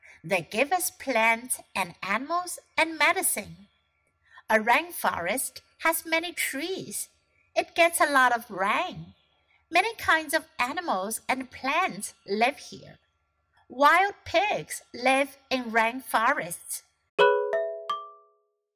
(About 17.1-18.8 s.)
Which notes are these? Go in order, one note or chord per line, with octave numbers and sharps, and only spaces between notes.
G#4 B4 C#5 B5 F#6
E5
D6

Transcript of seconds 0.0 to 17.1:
They give us plants and animals and medicine. A rainforest has many trees. It gets a lot of rain. Many kinds of animals and plants live here. Wild pigs live in rainforests.